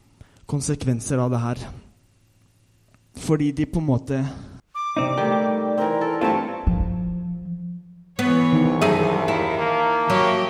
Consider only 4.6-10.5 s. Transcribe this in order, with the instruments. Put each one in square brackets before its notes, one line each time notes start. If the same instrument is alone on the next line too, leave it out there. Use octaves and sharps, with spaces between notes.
[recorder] D6
[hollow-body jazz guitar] C3 C4 D#4 [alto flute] D5
[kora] D#3 G3 [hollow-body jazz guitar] A3 G4
[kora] E3 C4 [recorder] A#4
[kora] A4
[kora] G2 C#5 [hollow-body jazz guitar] A3 C4 F4 [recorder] A5
[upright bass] F3
[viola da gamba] E3 C#5 [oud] B3
[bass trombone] C2 [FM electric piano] D#3
[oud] F#2 D#4 G#4 [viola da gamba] D#3 [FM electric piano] E5 A5
[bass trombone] D#2 [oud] E4
[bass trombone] A#3
[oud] F#3 [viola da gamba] G4 C#5 D#5